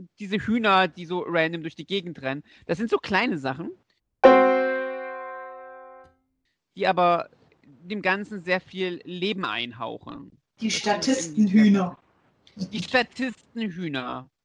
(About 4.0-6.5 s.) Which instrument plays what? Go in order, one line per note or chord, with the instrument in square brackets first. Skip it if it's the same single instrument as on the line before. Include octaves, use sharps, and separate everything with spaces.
[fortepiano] C4 F#4 C5 G5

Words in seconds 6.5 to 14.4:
die aber dem Ganzen sehr viel Leben einhauchen. Die Statistenhühner. Die Statistenhühner.